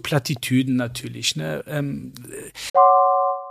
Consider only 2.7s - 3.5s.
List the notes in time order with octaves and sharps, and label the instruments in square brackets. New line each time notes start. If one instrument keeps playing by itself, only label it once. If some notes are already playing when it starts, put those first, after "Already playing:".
[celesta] C#5 F#5 C6 D6